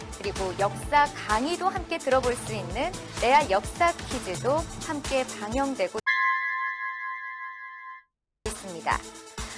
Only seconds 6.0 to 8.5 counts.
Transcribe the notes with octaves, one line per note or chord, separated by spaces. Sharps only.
C6 G#6 A6 B6 C7